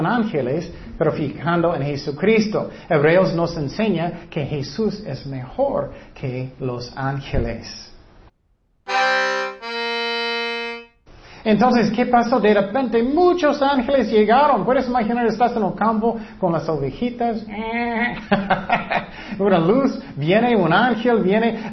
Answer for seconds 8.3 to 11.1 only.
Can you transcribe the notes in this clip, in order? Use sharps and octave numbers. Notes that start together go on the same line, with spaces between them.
G3 C4 G4
A#3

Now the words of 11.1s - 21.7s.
Entonces, ¿qué pasó? De repente muchos ángeles llegaron. Puedes imaginar, estás en un campo con las ovejitas. Una luz, viene un ángel, viene